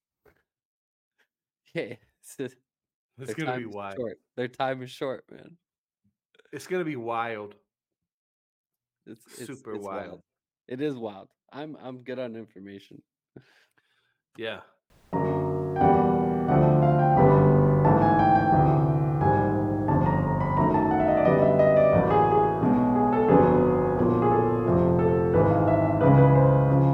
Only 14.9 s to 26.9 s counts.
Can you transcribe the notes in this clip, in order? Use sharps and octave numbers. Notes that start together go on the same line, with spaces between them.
F#2 D3 F#3 A#3 A#5
G5
E2 B2 G3 A#3 F#5
D2 D3 F3 A3 C4 F#5
F5
G5
G1 F#2 D3 G3 B3 B5
A1 G#2 E3 A3 A5
G#5
G5
G5
D2 C3 E3
A#1 G#2 D#3 G3 G#5
G1 F2 D3 A5
A#5
A#5
B5
F#2 D#3 F#3 A3 A#5
A5
F#5
E5
D#5
D5
F#2 D3 G3 B3 D#5
E5
D#5
D5
A1 A2 F#3 A#3
G#4
G#4
B1 B2 G#3
G#4
A4
G1 F2 D3 F#3 B3 G#4
B1 A#2 F3 A#3
G#4
A4
F1 F2 C3 F3
A4
G#1 G#2 E3 G#3 B4
F5
E5
E5
C#2 C#3 E3 G#3 B4
B4
C5
C#3 F3